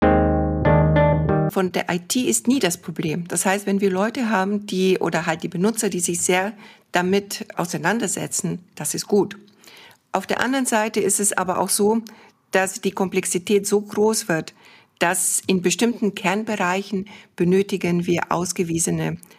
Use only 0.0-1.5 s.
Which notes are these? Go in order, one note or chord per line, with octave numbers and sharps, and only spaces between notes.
D#2 D#3 G#3 C4
D#2 D#3 G#3 D4
D4
D#3 G3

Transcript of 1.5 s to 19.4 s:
von der IT ist nie das Problem. Das heißt, wenn wir Leute haben, die oder halt die Benutzer, die sich sehr damit auseinandersetzen, das ist gut. Auf der anderen Seite ist es aber auch so, dass die Komplexität so groß wird, dass in bestimmten Kernbereichen benötigen wir ausgewiesene